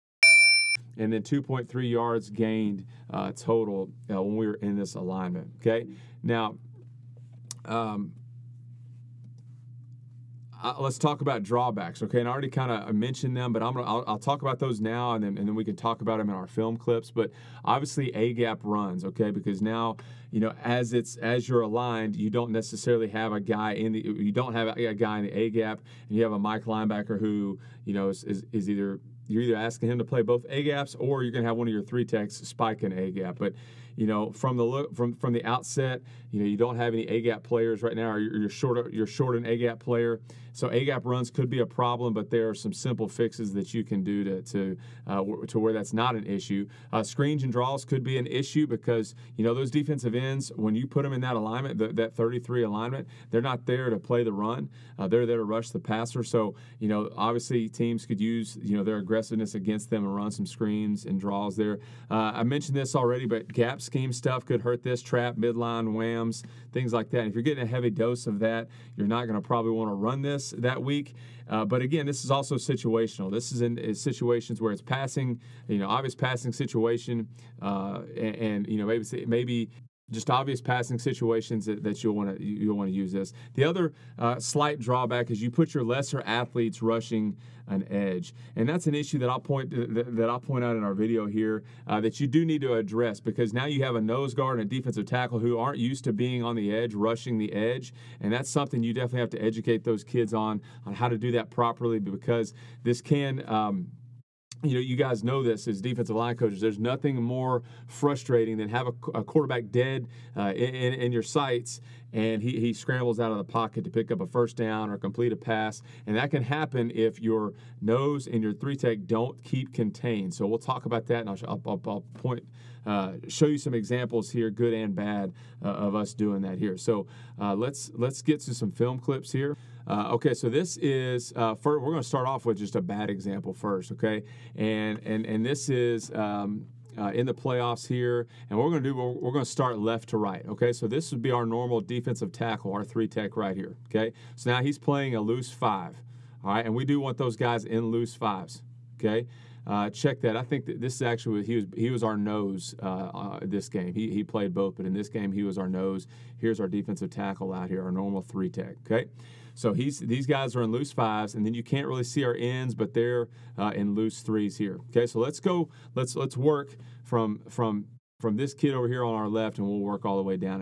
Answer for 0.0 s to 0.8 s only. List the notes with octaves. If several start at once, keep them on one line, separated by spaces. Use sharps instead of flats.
D7